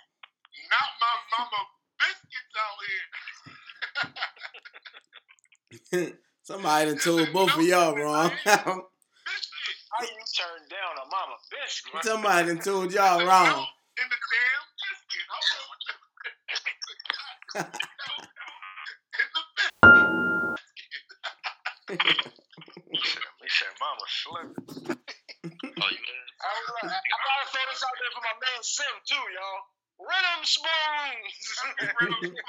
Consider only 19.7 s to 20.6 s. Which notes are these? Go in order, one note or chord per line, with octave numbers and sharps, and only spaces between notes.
F6